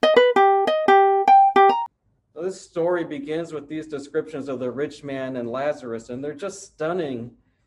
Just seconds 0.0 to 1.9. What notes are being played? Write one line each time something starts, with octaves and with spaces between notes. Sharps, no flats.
D#5
B4
G4
D#5
G4
G5
G4
A#5